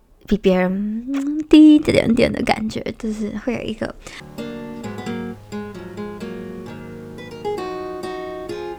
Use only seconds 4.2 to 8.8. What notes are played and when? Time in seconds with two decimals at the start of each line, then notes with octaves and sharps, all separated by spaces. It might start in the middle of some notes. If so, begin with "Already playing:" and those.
Already playing: D2 D3 F#3
4.38 A#3 D4
4.83 G#2 F#3 G#3 B3
4.98 B3
5.06 F#3 A#3
5.52 G#3
5.74 G#2 F3 F#3
5.97 G#3
6.20 F#3 A#3
6.66 G#2 D#3 F#3
7.18 B4
7.31 A#4
7.45 G#4
7.57 F#2 F3 D#4 F#4
8.03 D#4 F#4
8.49 F2 F3 F4 G#4